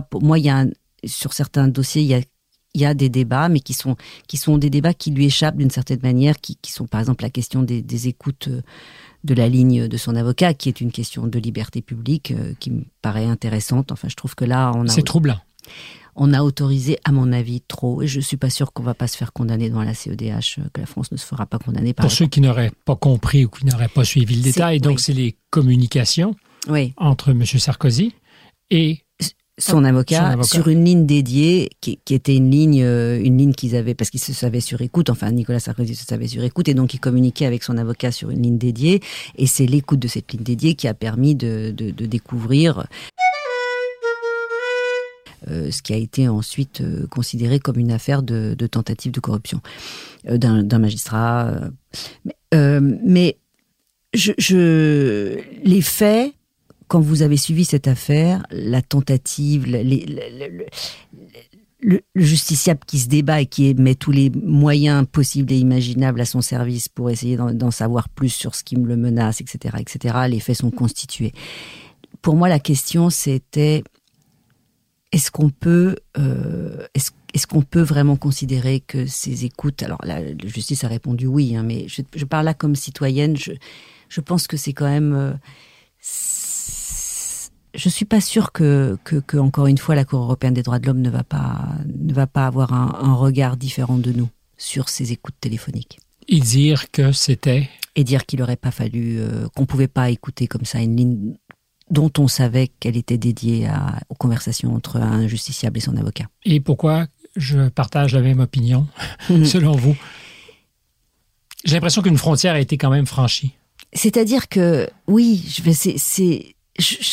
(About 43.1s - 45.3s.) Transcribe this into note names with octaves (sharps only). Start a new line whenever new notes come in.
F#5
D5
B4
A#4
A#4
A#4
B4